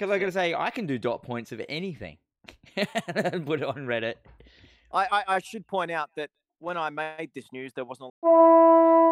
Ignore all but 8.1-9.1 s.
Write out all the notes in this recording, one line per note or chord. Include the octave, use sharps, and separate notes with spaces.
E4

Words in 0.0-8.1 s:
Because I gotta say, I can do dot points of anything. and Put it on Reddit. I, I, I should point out that when I made this news, there wasn't a